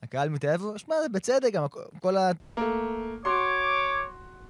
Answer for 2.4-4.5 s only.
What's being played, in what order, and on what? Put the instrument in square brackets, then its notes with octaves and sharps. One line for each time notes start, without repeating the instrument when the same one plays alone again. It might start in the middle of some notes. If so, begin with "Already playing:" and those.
[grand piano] A3 A#3
[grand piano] F#4 C6 [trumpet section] C#5 D6